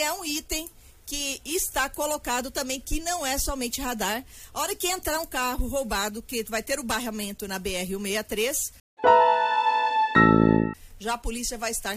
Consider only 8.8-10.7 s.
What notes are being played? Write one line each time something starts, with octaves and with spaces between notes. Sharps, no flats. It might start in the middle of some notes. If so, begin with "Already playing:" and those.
B4 E5 A5 A#5
A1 E6 A#6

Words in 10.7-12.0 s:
já a polícia vai estar